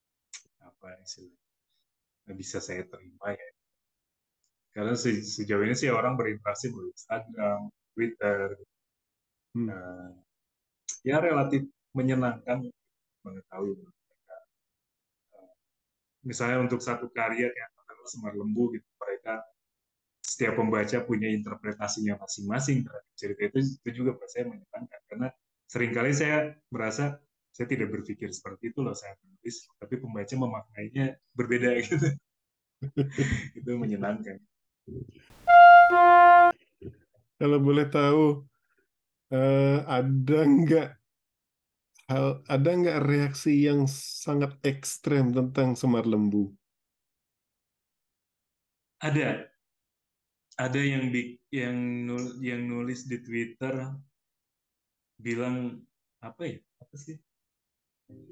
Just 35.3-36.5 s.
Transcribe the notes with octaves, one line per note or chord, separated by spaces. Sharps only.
F5
F4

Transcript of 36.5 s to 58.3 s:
Kalau boleh tahu uh, ada nggak hal ada nggak reaksi yang sangat ekstrem tentang Semar Lembu ada ada yang yang nul, yang nulis di Twitter bilang apa ya apa sih